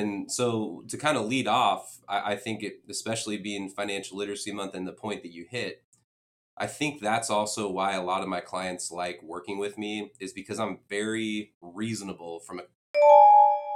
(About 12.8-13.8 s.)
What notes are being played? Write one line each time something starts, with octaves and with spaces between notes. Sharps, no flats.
D5
A5
G#5